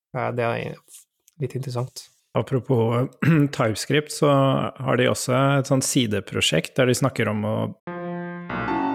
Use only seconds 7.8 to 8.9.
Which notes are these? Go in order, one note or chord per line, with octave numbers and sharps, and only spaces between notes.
F3
B1 A#2
C#4 E4 F#4 A5